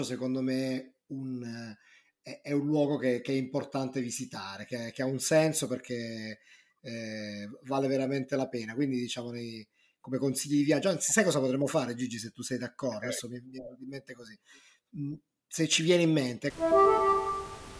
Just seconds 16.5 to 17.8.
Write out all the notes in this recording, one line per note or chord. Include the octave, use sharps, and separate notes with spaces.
E4
G4
A4
G4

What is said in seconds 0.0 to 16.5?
secondo me un, è, è, un luogo che, che, è importante visitare, che, che, ha un senso perché eh, vale veramente la pena. Quindi diciamo nei, come consigli di viaggio, anzi sai cosa potremmo fare Gigi se tu sei d'accordo, adesso mi viene in mente così. Mm, se ci viene in mente